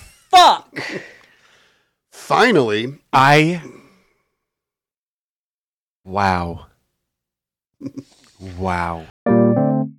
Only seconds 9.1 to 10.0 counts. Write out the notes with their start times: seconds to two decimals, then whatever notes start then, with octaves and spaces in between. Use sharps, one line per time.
9.26 A#2 G3 A#3 D5
9.56 D3 A3 C4